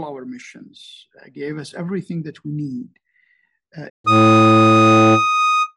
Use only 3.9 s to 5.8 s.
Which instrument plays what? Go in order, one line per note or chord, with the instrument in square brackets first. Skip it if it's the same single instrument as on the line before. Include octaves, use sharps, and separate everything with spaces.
[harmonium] A2 [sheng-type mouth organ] D#6